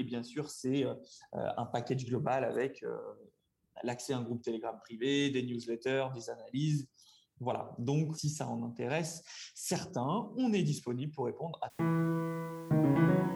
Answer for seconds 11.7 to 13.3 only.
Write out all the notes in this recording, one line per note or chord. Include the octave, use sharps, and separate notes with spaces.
E3
D#3
C#3
E3
F#3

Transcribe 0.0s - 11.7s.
Et bien sûr, c'est euh, un package global avec euh, l'accès à un groupe Telegram privé, des newsletters, des analyses. Voilà. Donc, si ça en intéresse certains, on est disponible pour répondre à